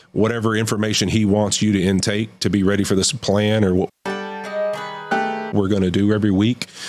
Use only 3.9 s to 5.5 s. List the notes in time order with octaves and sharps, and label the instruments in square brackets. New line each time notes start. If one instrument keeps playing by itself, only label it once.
[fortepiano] G3 [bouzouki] A4 F#5 G5
[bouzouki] F#3 G#3 D#5
D#3 G#4 B4
[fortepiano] A3 G4 F#6